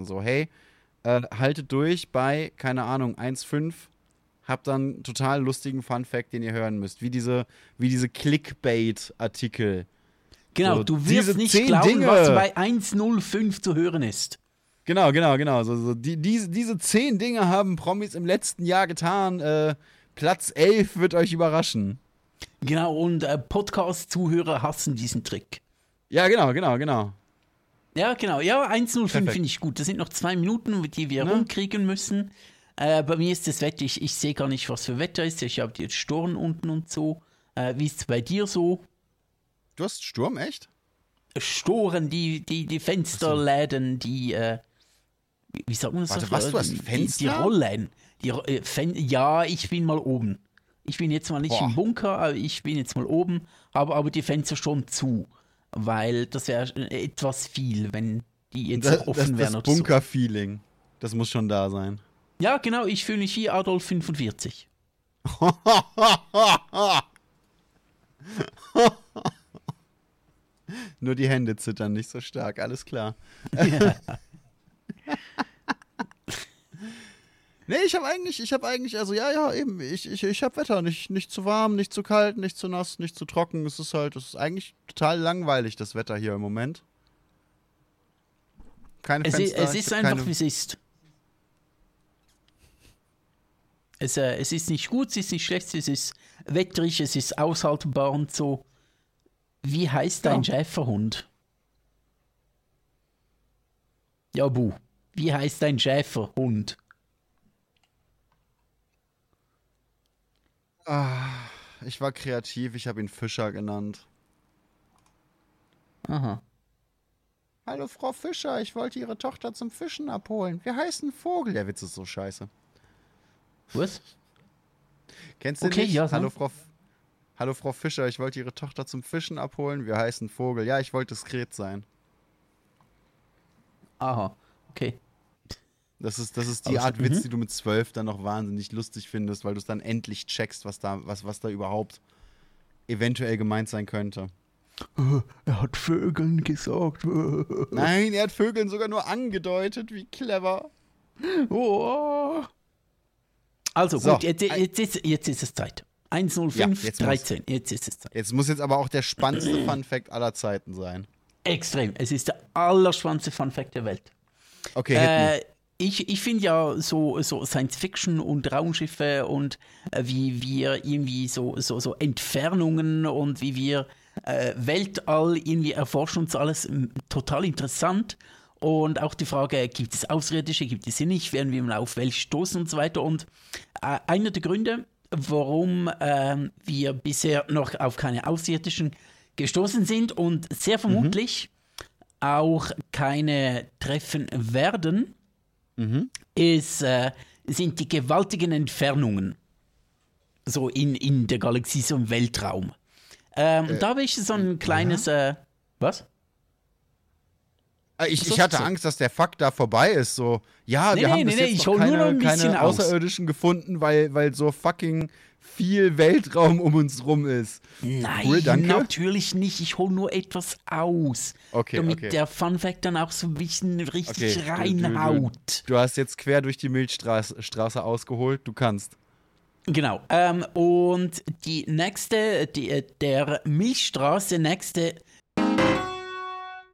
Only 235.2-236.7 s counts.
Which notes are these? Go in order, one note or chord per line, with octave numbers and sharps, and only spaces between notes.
G#3 A#3 C4 D#4
A1 G#2 C3 C#4 E4 C5
F#4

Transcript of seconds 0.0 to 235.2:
So, hey, äh, haltet durch bei, keine Ahnung, 1,5. Habt dann total lustigen Fun-Fact, den ihr hören müsst. Wie diese, wie diese Clickbait-Artikel. Genau, So, du wirst nicht glauben, Dinge. was bei 1.05 zu hören ist. Genau, genau, genau. So, so, die, diese, diese zehn Dinge haben Promis im letzten Jahr getan. Äh, Platz 11 wird euch überraschen. Genau, und äh, Podcast-Zuhörer hassen diesen Trick. Ja, genau, genau, genau. Ja, genau. Ja, 1.05 Perfekt. finde ich gut. Das sind noch zwei Minuten, die wir Ne? rumkriegen müssen. Äh, bei mir ist das Wetter, ich, ich sehe gar nicht, was für Wetter ist. Ich habe jetzt Sturm unten und so. Äh, wie ist es bei dir so? Du hast Sturm, echt? Storen, die, die, die Fensterläden, die, äh, wie, sagt man das? Warte, was, du hast die, die, die Fenster? Rollen. Die, äh, Fen ja, ich bin mal oben. Ich bin jetzt mal nicht Boah. im Bunker, aber ich bin jetzt mal oben, habe aber die Fenster schon zu. Weil das wäre etwas viel, wenn die jetzt Das, offen das, wären das. Bunker-Feeling. Das muss schon da sein. Ja, genau, ich fühle mich wie Adolf 45. Nur die Hände zittern nicht so stark, alles klar. Nee, ich habe eigentlich, ich habe eigentlich, also ja, ja, eben, ich, ich, ich habe Wetter, nicht, nicht zu warm, nicht zu kalt, nicht zu nass, nicht zu trocken. Es ist halt, es ist eigentlich total langweilig, das Wetter hier im Moment. Keine Es, Fenster. ist, es ist einfach, wie es ist. Es, äh, es ist nicht gut, es ist nicht schlecht, es ist wetterig, es ist aushaltbar und so. Wie heißt dein Ja. Schäferhund? Ja, Bu. Wie heißt dein Schäferhund? Ich war kreativ, ich habe ihn Fischer genannt. Aha. Hallo Frau Fischer, ich wollte Ihre Tochter zum Fischen abholen. Wir heißen Vogel. Der Witz ist so scheiße. Was? Kennst du Okay, nicht? ja. Hallo Frau, F- Hallo Frau Fischer, ich wollte Ihre Tochter zum Fischen abholen. Wir heißen Vogel. Ja, ich wollte diskret sein. Aha. Okay. Das ist, das ist die Aber- Art Witz, mhm. die du mit zwölf dann noch wahnsinnig lustig findest, weil du es dann endlich checkst, was da, was, was da überhaupt eventuell gemeint sein könnte. Er hat Vögeln gesagt. Nein, er hat Vögeln sogar nur angedeutet. Wie clever. Oh. Also So, gut, jetzt, jetzt, ist, jetzt ist es Zeit. 105, Ja, jetzt muss. 13. Jetzt ist es Zeit. Jetzt muss jetzt aber auch der spannendste Fun Fact aller Zeiten sein. Extrem. Es ist der allerspannendste Fun Fact der Welt. Okay. Äh, ich ich finde ja so, so Science Fiction und Raumschiffe und äh, wie wir irgendwie so, so, so Entfernungen und wie wir äh, Weltall irgendwie erforschen und so alles total interessant. Und auch die Frage, gibt es Außerirdische, gibt es sie nicht, werden wir mal auf welche stoßen und so weiter. Und äh, einer der Gründe, warum ähm, wir bisher noch auf keine Außerirdischen gestoßen sind und sehr vermutlich auch keine treffen werden, ist, äh, sind die gewaltigen Entfernungen. So in, in der Galaxie, so im Weltraum. Ähm, und da habe ich so ein kleines. Äh, was? Äh, Ich, ich hatte du? Angst, dass der Fakt da vorbei ist. So, ja, Nee, wir nee, haben nee, bis nee, jetzt noch nur keine, noch ein bisschen keine. Außerirdischen gefunden, weil, weil so fucking viel Weltraum um uns rum ist. Nein, Cool, danke. natürlich nicht. Ich hole nur etwas aus. Okay, damit okay. der Fun Fact dann auch so ein bisschen richtig Okay, du- reinhaut. Du hast jetzt quer durch die Milchstraße Straße ausgeholt. Du kannst. Genau. Ähm, und die nächste, die, äh, der Milchstraße nächste